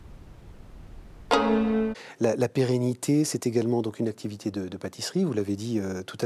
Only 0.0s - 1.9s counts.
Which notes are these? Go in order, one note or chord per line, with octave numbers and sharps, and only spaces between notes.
A3 A#3 C#4 G#4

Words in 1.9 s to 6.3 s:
la, pérennité, c'est également donc une activité de, pâtisserie, vous l'avez dit euh, tout à